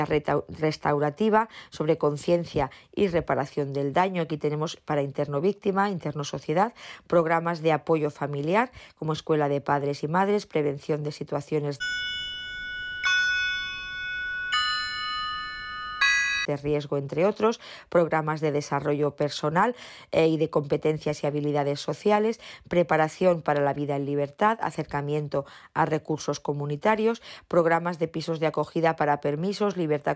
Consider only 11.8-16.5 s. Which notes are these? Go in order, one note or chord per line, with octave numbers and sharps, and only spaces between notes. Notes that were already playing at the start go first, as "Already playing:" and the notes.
Already playing: F#6 C#7 F#7
C#6 F#6 C#7
D#6 A6 C#7 F#7
C#6 G#6 B6 D#7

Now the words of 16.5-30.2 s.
de riesgo, entre otros, programas de desarrollo personal eh, y de competencias y habilidades sociales, preparación para la vida en libertad, acercamiento a recursos comunitarios, programas de pisos de acogida para permisos, libertad